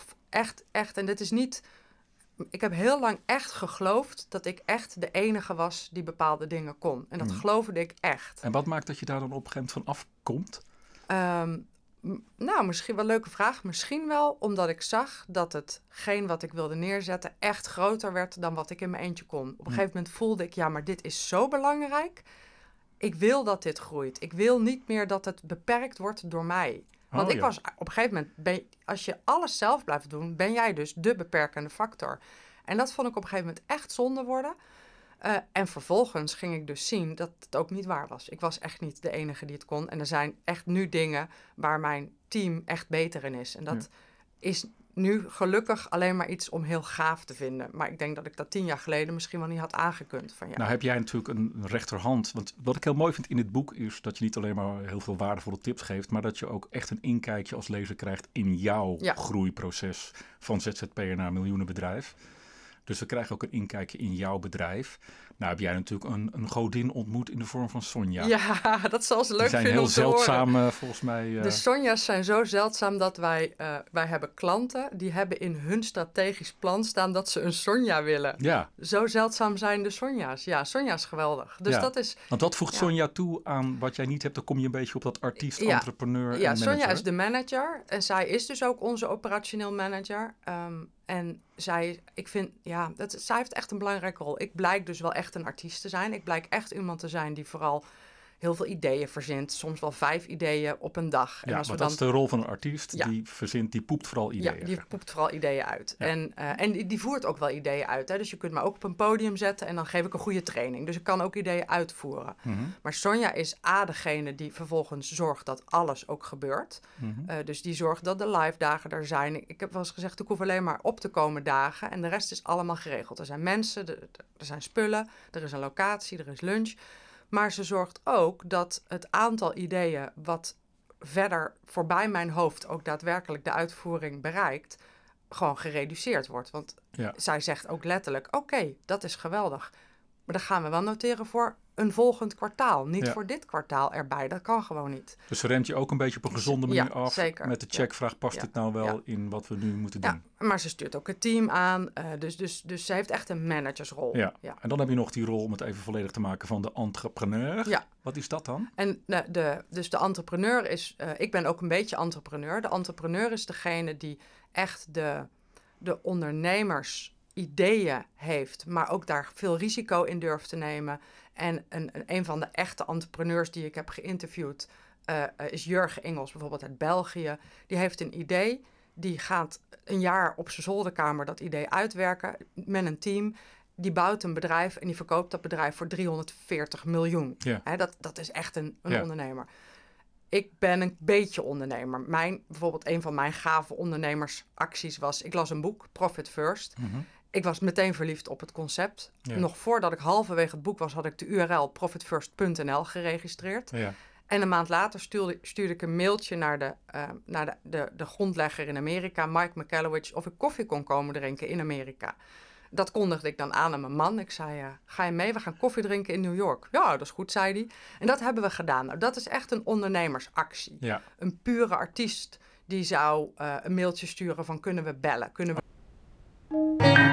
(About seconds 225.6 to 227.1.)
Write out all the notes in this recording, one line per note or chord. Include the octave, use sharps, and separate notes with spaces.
D#4 D#5
A2 D3 E3 A#3 C#4 G5 A#5
C#3 D#4 B5 G6 A#6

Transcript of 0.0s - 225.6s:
echt, echt, en dit is niet. Ik heb heel lang echt geloofd dat ik echt de enige was die bepaalde dingen kon. En dat mm. geloofde ik echt. En wat maakt dat je daar dan op een gegeven moment van afkomt? Um, nou, misschien wel een leuke vraag. Misschien wel omdat ik zag dat hetgeen wat ik wilde neerzetten echt groter werd dan wat ik in mijn eentje kon. Op een hm. gegeven moment voelde ik, ja, maar dit is zo belangrijk. Ik wil dat dit groeit. Ik wil niet meer dat het beperkt wordt door mij. Want oh, ik was op een gegeven moment, als je alles zelf blijft doen, ben jij dus de beperkende factor. En dat vond ik op een gegeven moment echt zonde worden. Uh, en vervolgens ging ik dus zien dat het ook niet waar was. Ik was echt niet de enige die het kon. En er zijn echt nu dingen waar mijn team echt beter in is. En dat is nu gelukkig alleen maar iets om heel gaaf te vinden. Maar ik denk dat ik dat tien jaar geleden misschien wel niet had aangekund. Van, ja. Nou heb jij natuurlijk een rechterhand. Want wat ik heel mooi vind in dit boek is dat je niet alleen maar heel veel waardevolle tips geeft, maar dat je ook echt een inkijkje als lezer krijgt in jouw groeiproces van ZZP'er naar miljoenenbedrijf. Dus we krijgen ook een inkijkje in jouw bedrijf. Nou heb jij natuurlijk een, een godin ontmoet in de vorm van Sonja. Ja, dat zal ze leuk vinden Die zijn heel zeldzaam uh, volgens mij. Uh... De Sonja's zijn zo zeldzaam dat wij, uh, wij hebben klanten die hebben in hun strategisch plan staan dat ze een Sonja willen. Ja. Zo zeldzaam zijn de Sonja's. Ja, Sonja is geweldig. Dus dat is... Want wat voegt Sonja toe aan wat jij niet hebt? Dan kom je een beetje op dat artiest, entrepreneur Ja, Sonja is de manager. En zij is dus ook onze operationeel manager. Um, en zij, ik vind, ja, dat, zij heeft echt een belangrijke rol. Ik blijk dus wel echt een artiest te zijn. Ik blijk echt iemand te zijn die vooral heel veel ideeën verzint. Soms wel vijf ideeën op een dag. En ja, als we dan... dat is de rol van een artiest. Die verzint, die poept vooral ideeën. Ja, die poept vooral ideeën uit. En, uh, en die, die, voert ook wel ideeën uit. Hè? Dus je kunt me ook op een podium zetten en dan geef ik een goede training. Dus ik kan ook ideeën uitvoeren. Mhm. Maar Sonja is A, degene die vervolgens zorgt dat alles ook gebeurt. Mm dus die zorgt dat de live dagen er zijn. Ik, ik heb wel eens gezegd, ik hoef alleen maar op te komen dagen. En de rest is allemaal geregeld. Er zijn mensen, er, er zijn spullen, er is een locatie, er is lunch. Maar ze zorgt ook dat het aantal ideeën wat verder voorbij mijn hoofd ook daadwerkelijk de uitvoering bereikt, gewoon gereduceerd wordt. Want zij zegt ook letterlijk: oké, dat is geweldig. Maar dan gaan we wel noteren voor een volgend kwartaal. Niet voor dit kwartaal erbij. Dat kan gewoon niet. Dus remt je ook een beetje op een gezonde manier af. Zeker. Met de checkvraag, past dit nou wel in wat we nu moeten doen? maar ze stuurt ook het team aan. Uh, dus, dus, dus ze heeft echt een managersrol. Ja. En dan heb je nog die rol, om het even volledig te maken, van de entrepreneur. Ja. Wat is dat dan? En de, de, dus de entrepreneur is... Uh, ik ben ook een beetje entrepreneur. De entrepreneur is degene die echt de, de ondernemers ideeën heeft, maar ook daar veel risico in durft te nemen. En een, een van de echte entrepreneurs die ik heb geïnterviewd uh, is Jurgen Engels, bijvoorbeeld uit België. Die heeft een idee, die gaat een jaar op zijn zolderkamer dat idee uitwerken met een team. die bouwt een bedrijf en die verkoopt dat bedrijf voor 340 miljoen. Ja. dat, dat is echt een, een ondernemer. Ik ben een beetje ondernemer. Mijn, bijvoorbeeld een van mijn gave ondernemersacties was... ik las een boek, Profit First. Mhm. Ik was meteen verliefd op het concept. Nog voordat ik halverwege het boek was... had ik de URL profitfirst.nl geregistreerd. Ja. En een maand later stuurde, stuurde ik een mailtje naar, de, uh, naar de, de, de grondlegger in Amerika... Mike McCallowich, of ik koffie kon komen drinken in Amerika dat kondigde ik dan aan aan mijn man. Ik zei, uh, ga je mee? We gaan koffie drinken in New York. Ja, dat is goed, zei hij. En dat hebben we gedaan. Nou, dat is echt een ondernemersactie. Ja. Een pure artiest die zou uh, een mailtje sturen van kunnen we bellen, kunnen we